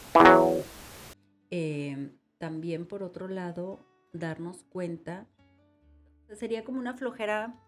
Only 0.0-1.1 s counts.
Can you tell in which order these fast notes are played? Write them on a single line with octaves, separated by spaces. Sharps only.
E3 E2 F#3